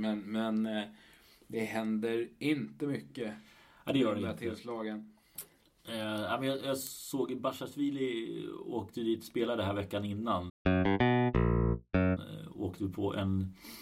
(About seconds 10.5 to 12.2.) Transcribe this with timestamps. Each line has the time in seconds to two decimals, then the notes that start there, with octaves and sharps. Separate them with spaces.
10.66 F#2
10.85 G2
11.00 B2
11.35 A#1
11.94 F#2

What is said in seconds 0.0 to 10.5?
Men, men eh, det händer inte mycket Ja, det gör de det där inte. tillslagen. Eh, jag, jag såg Bashashvili åkte dit spelade här veckan innan.